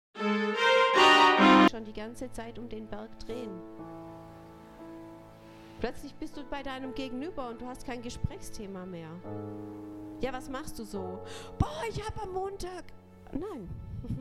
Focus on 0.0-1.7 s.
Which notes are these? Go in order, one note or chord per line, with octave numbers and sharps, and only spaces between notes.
G#3 A4
A#4 C5
D4 F#4 G4 D#5 A#5 B5
G3 C4 D#4 F4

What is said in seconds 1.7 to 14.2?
schon die ganze Zeit um den Berg drehen. Plötzlich bist du bei deinem Gegenüber und du hast kein Gesprächsthema mehr. Ja, was machst du so? Boah, ich habe am Montag. Nein.